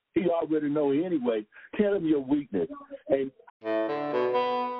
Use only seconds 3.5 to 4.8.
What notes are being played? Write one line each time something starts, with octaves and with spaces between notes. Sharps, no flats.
A2
D3
B2
B3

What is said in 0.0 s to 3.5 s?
He already know anyway. Tell him your weakness. And